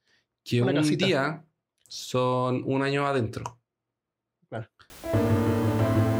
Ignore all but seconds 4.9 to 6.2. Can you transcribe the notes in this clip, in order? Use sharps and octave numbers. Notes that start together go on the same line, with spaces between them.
E4
A2 A#3 D4
A2
A2
A2 D4
A2 C4 E4
A2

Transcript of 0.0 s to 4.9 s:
Que Una un casita. día son un año adentro. Claro.